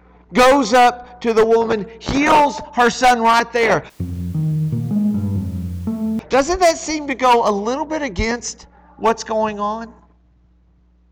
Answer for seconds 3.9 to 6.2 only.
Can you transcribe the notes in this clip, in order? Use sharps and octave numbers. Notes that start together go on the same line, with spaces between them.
F2
D#3
A#2
G#3
G2
F2
A3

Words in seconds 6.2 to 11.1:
Doesn't that seem to go a little bit against what's going on?